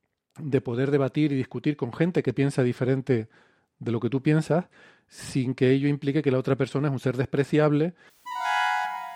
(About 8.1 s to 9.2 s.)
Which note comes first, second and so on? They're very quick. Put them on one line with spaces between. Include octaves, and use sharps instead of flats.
B5 A#5 F#5 F5 G#5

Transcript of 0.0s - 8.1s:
de poder debatir y discutir con gente que piensa diferente de lo que tú piensas sin que ello implique que la otra persona es un ser despreciable,